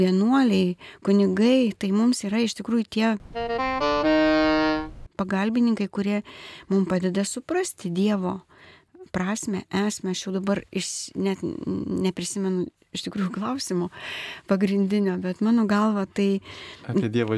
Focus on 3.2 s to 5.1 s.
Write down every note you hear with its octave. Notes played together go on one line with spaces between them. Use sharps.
A#3
A#3
C4
D3 D4
D#3 D#4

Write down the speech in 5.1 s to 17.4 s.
pagalbininkai, kurie mums padeda suprasti Dievo prasme, esmę. Aš jau dabar iš, net neprisimenu iš tikrųjų klausimo pagrindinio, bet mano galva tai... Apie Dievo